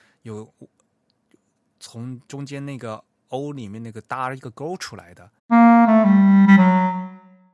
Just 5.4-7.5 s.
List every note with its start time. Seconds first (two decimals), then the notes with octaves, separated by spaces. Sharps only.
5.51 A#3
5.87 A3
6.05 G3
6.47 G3
6.58 F#3